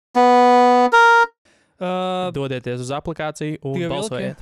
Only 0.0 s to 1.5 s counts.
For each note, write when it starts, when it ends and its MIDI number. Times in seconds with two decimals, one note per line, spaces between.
0.16 0.86 59
0.93 1.23 70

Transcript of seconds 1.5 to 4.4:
Uh, Dodieties uz aplikāciju un balsojiet.